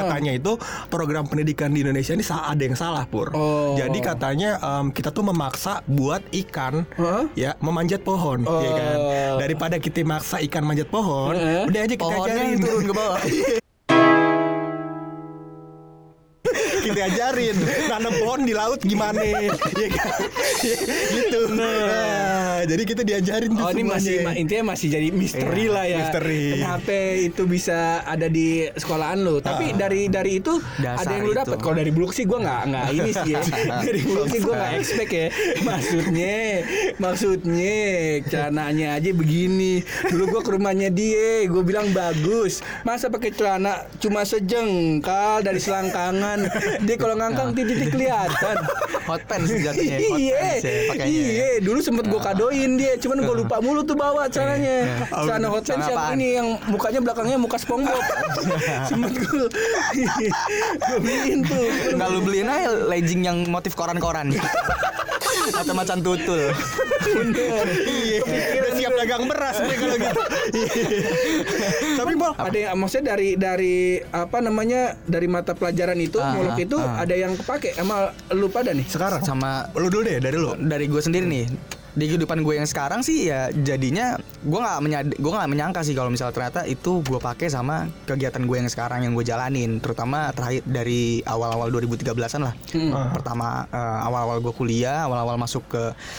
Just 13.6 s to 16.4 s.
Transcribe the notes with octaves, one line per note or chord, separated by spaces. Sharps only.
D#3 E4 G#4 B4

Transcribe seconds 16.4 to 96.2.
kita ajarin nanam pohon di laut gimana, ya kan. gitu. Nah, jadi kita diajarin tuh Oh ini masih ma- intinya masih jadi misteri Iya, lah ya. misteri. Kenapa itu bisa ada di sekolahan lu? Tapi dari dari itu Dasar ada yang lu itu. Dapat. Kalau dari Buluk sih gua nggak nggak ini sih ya. dari Buluk sih gua nggak expect ya. Maksudnya maksudnya celananya aja begini. Dulu gua ke rumahnya dia, gua bilang bagus. Masa pakai celana cuma sejengkal dari selangkangan. Dia kalau ngangkang titik-titik kelihatan. Hot pants. Hot Iya, pants ya, ya. iya. Dulu sempet gue kadoin dia, cuman gue lupa mulu tuh bawa celananya. Celana hot pants yang ini yang mukanya belakangnya muka SpongeBob. sempet gue gue beliin tuh. Enggak lu beliin aja legging yang motif koran-koran. Atau macan tutul. Bener. Iya, udah siap dagang beras nih kalau gitu. Tapi Bol, Ada yang maksudnya dari dari apa namanya dari mata pelajaran itu Ah, muluk itu ah. ada yang kepake sama lu pada nih. sekarang Sama lu dulu deh dari lu. dari gue sendiri nih di kehidupan gue yang sekarang sih ya jadinya gue nggak menyad gue nggak menyangka sih kalau misalnya ternyata itu gue pakai sama kegiatan gue yang sekarang yang gue jalanin terutama terakhir dari awal-awal 2013an lah Hmm. pertama eh, awal-awal gue kuliah awal-awal masuk ke